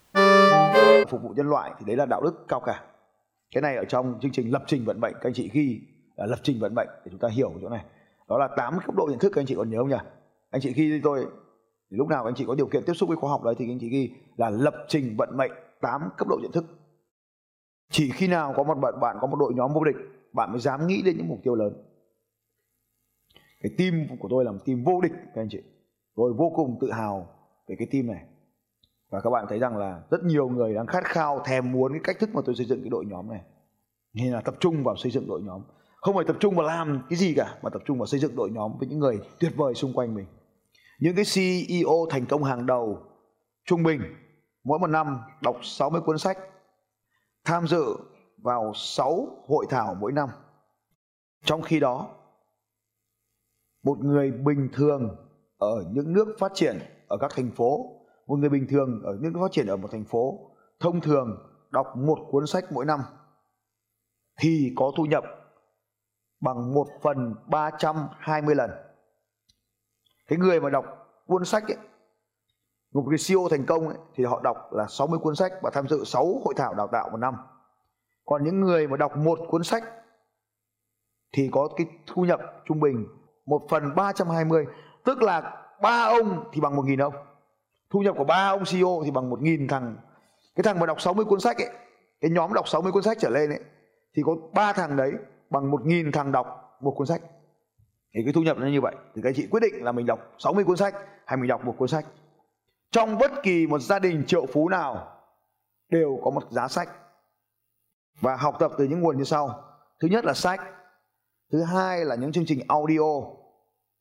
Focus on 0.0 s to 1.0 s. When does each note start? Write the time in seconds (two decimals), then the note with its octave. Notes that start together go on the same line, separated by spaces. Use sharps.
0.16 G3 G#4 D5
0.51 D#3 G5
0.73 A3 G#4 C5 C#5
0.86 C#5